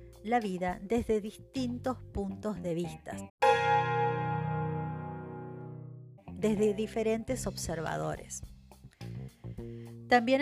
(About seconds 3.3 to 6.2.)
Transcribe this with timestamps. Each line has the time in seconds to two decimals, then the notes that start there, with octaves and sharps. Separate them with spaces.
3.42 F#2 B2 D#3 A#4 C5 G#5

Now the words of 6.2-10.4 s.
desde diferentes observadores. También